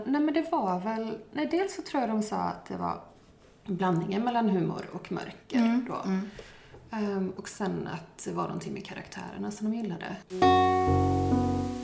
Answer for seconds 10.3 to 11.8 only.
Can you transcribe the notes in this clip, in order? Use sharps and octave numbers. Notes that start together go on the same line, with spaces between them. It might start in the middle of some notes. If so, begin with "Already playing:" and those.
Already playing: F#3
F#2 F#4
F#1
B3